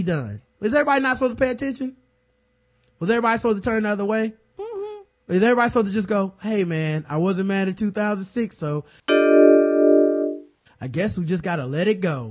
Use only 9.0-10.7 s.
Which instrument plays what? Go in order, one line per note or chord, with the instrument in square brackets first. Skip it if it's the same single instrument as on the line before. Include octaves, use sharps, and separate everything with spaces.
[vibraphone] D4 F4 G4 A4 D5 D#5